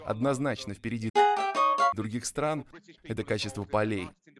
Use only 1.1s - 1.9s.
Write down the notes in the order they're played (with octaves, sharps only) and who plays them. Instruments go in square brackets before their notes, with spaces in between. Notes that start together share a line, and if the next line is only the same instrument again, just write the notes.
[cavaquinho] G#4 F#5 A5 A#5
G4 E5 G5
D#4 C#5 D#5
C#5 F5 B5